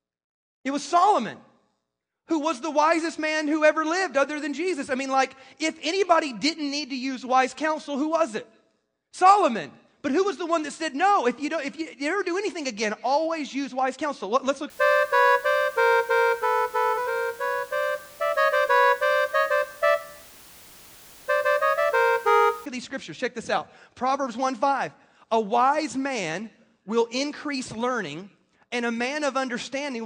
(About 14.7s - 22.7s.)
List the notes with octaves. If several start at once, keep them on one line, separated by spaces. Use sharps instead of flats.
C5 D5
B4 C#5
C5 D5
A#4 C5
A#4 C5
A4 B4
A4 B4
B4
A#4 C5
B4 C#5
C5 D5
D5 E5
C#5 D#5
C5 D5
B4 C#5
C5 D5
C#5 D#5
C5 D5
D5 E5
C5 D5
C5 D5
C#5 D#5
D5 E5
A#4 C5
G#4 A#4